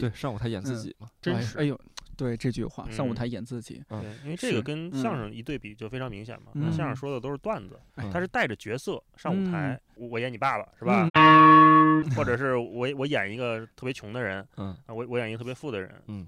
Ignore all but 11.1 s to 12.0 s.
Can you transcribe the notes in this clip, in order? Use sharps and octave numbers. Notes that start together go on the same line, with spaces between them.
D#3 C#6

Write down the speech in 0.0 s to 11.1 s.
对，上舞台演自己嘛，真实哎哎呦，对这句话，上舞嗯台演自己，嗯。对，因为这个跟嗯。相声一对比就非常明显嘛。嗯。那相声说的都是段子，哎他是带着角色上舞台，我我演你爸爸是吧？